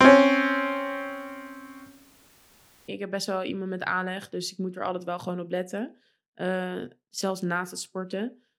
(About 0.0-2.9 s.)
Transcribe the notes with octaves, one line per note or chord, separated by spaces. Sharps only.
C4 C#4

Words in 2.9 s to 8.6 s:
Ik heb best wel iemand met aanleg, dus ik moet er altijd wel gewoon op letten. Eh, zelfs naast het sporten.